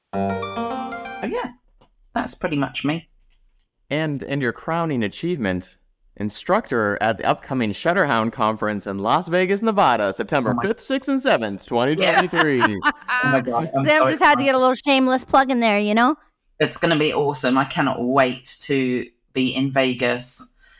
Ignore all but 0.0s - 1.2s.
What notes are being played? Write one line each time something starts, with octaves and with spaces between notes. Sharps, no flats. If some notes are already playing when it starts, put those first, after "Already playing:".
G2
A#4
D6
A#3
C4
F5
G5